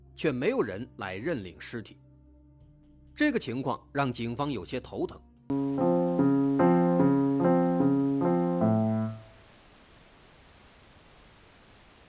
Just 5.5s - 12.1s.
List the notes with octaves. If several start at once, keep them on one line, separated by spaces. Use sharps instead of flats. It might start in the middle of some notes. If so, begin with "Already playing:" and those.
Already playing: C#3
F3 C4
C#3
F3 C4
C#3
F3 C4
C#3
F3 C4
A2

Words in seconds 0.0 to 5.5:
却没有人来认领尸体。这个情况让警方有些头疼，